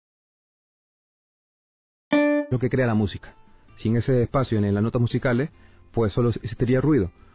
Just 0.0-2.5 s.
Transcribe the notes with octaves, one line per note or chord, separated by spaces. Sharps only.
D4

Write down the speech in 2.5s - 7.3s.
lo que crea la música. Sin ese espacio en las notas musicales, pues solo existiría ruido.